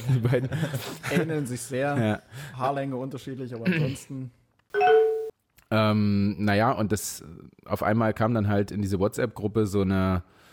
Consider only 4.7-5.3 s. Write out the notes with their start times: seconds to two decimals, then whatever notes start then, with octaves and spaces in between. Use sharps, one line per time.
4.74 G#4
4.81 F#5
4.87 A4